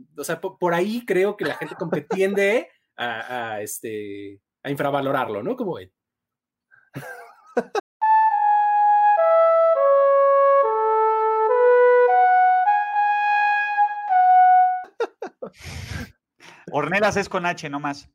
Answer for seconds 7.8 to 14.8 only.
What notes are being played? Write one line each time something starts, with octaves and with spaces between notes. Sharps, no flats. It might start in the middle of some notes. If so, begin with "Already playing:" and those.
A5
G#5
E5
C#5
A4
B4
F#5
G#5
G#5
F#5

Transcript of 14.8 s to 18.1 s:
Ornelas es con H nomás.